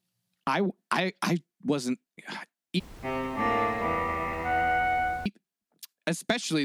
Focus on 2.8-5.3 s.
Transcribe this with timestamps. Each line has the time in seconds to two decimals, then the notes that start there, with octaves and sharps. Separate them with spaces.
3.03 C3
3.36 A2 A#3 D4
3.81 E2 G3
4.45 F#5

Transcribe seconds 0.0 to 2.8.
I I I wasn't